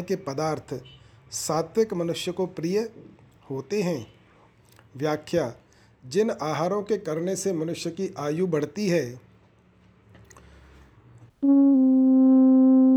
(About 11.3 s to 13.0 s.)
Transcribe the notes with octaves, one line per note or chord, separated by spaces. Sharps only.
C#4
C4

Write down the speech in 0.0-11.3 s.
के पदार्थ सात्विक मनुष्य को प्रिय होते हैं। व्याख्या, जिन आहारों के करने से मनुष्य की आयु बढ़ती है